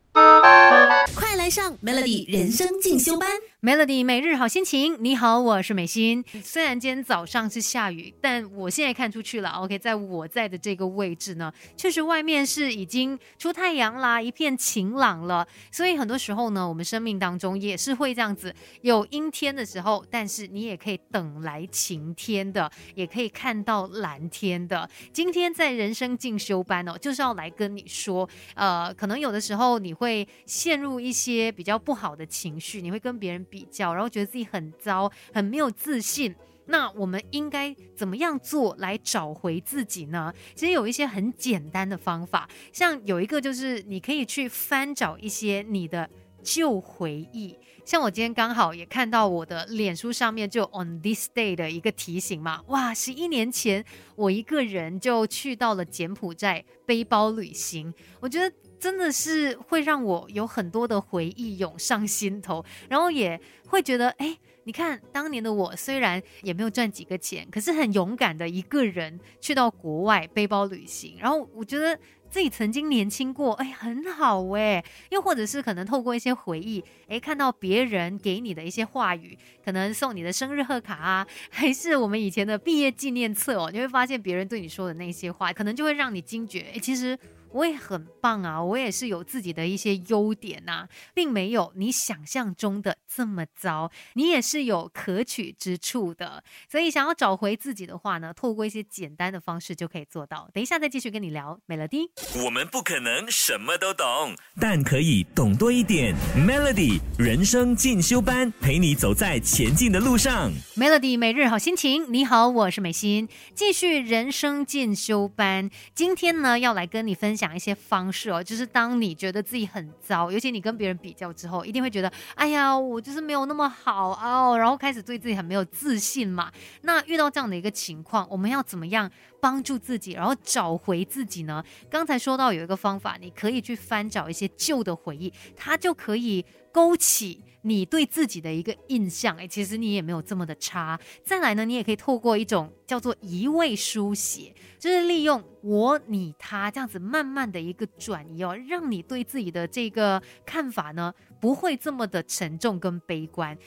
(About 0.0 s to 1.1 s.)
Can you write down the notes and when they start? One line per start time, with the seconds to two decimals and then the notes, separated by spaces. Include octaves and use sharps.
0.16 D#4 A4 D#6
0.43 F4 C#5 G5 A5
0.70 B3 C#5 D5
0.90 C#5 F#5 A5 B5